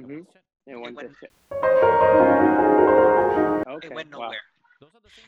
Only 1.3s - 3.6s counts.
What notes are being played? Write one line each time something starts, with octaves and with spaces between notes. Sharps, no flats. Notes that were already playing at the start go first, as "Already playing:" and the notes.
C#5
C5 D#5
A#4 C#5
C5 D#5
D#4
C#4 F4
D#4 F#4
F4 G#4
F#4 A#4
C5
F#4 A#4
F4 G#4
D#4 F#4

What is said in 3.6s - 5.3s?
Okay. It went wow. nowhere. Those are the same.